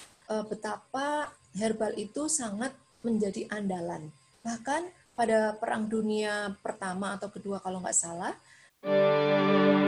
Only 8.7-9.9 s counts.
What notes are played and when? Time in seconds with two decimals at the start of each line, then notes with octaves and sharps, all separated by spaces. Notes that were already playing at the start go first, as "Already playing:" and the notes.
8.87 D3 G3 D4 D5